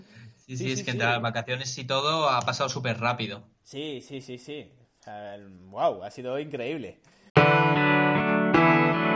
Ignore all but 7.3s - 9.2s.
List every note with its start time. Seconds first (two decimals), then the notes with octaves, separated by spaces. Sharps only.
7.37 D3 E3 D4 B4
7.76 F#3 D4 B4
8.15 F#3 A3 D4
8.54 D3 E3 B3 E4 A4
8.94 F#3 A3 D4 B4